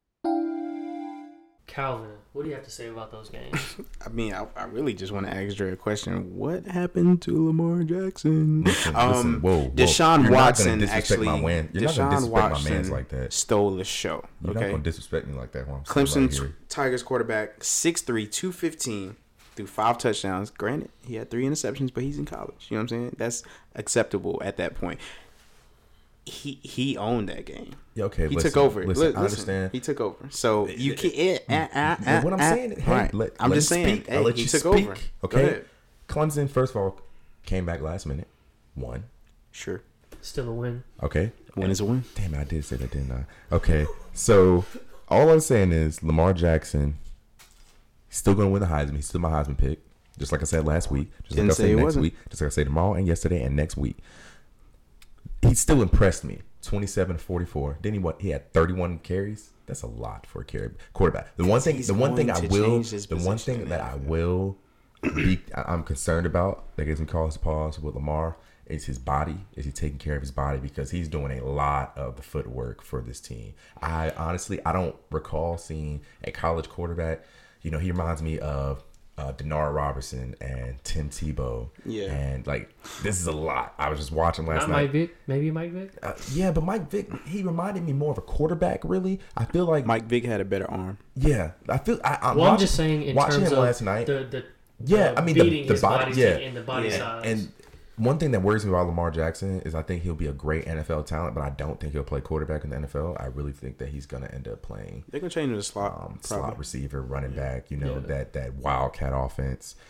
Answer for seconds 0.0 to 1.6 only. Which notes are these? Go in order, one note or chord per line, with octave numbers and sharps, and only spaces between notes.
D4 E4 F5 G5